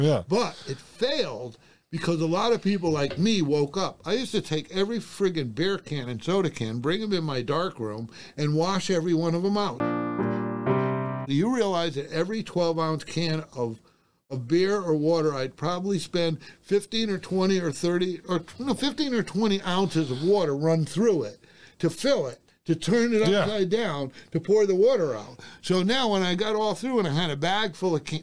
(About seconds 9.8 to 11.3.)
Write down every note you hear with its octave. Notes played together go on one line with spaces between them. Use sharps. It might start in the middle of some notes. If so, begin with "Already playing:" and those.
Already playing: A#2 F3 D4
A#2 G3
C3 G3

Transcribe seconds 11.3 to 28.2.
Do you realize that every 12 ounce can of of beer or water, I'd probably spend 15 or 20 or 30 or no, 15 or 20 ounces of water run through it to fill it. To turn it Yeah. upside down to pour the water out. So now, when I got all through and I had a bag full of can-